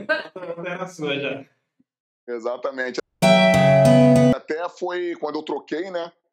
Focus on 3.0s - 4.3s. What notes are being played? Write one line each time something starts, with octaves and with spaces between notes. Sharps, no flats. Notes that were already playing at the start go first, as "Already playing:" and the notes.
F#3 E5 G5
C#3
B3
B3